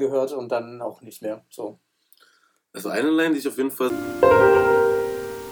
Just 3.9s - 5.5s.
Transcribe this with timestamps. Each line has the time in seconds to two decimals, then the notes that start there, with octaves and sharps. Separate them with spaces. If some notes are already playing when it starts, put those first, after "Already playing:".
Already playing: D4 F4
4.23 C5
4.31 A#4
4.40 G4
4.54 A#4